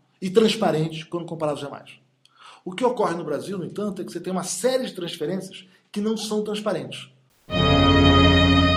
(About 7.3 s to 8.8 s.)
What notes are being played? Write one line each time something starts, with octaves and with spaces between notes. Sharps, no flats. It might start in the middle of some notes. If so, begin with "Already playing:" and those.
G1 F2 C#3 D#5